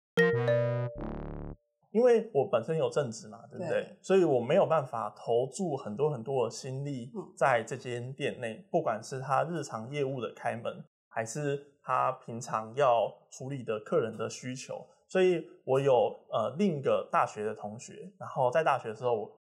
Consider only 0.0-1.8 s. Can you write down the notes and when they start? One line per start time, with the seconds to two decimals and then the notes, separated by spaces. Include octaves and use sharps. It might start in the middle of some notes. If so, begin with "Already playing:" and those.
0.17 F3 A#4 A#6
0.33 B2
0.48 D5
0.96 D1